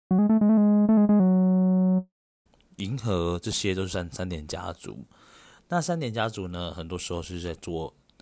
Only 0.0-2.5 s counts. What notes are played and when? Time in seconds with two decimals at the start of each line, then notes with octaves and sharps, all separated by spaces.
0.11 F#3
0.19 G#3
0.29 A3
0.41 G#3
0.49 A3
0.57 G#3
0.89 A3
0.97 G#3
1.09 G#3
1.20 F#3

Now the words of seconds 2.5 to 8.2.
银河，这些都是三三点家族。那三点家族呢，很多时候是在做。